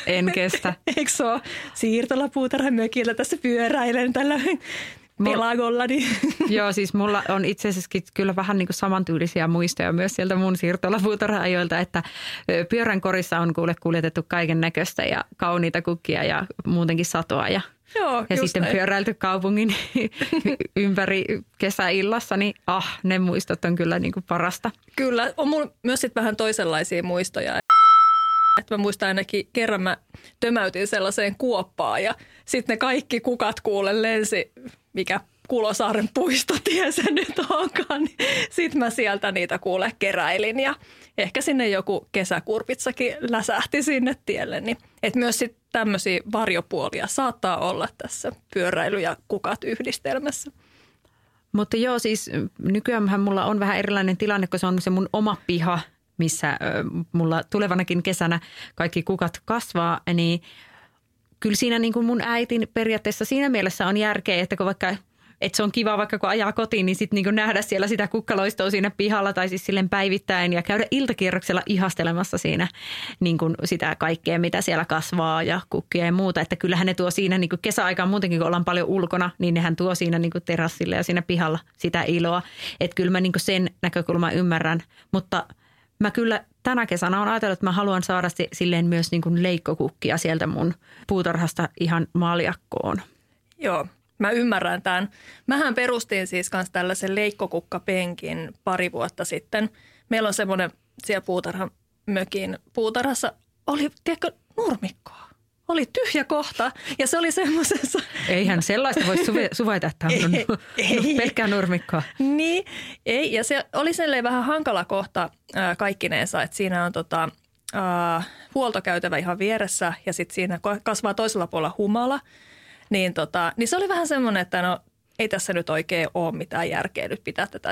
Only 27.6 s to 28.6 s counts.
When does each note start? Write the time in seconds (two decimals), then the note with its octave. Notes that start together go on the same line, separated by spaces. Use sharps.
27.70 E6